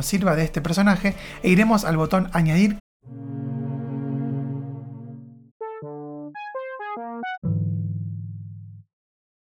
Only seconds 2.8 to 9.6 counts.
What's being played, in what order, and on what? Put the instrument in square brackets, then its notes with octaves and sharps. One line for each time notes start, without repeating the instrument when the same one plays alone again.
[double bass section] A#2 C#3 A#3
[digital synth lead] A4
D3
G#5
C5
G#4
A#3
F#5
[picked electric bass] G#2 D3 E3 F#3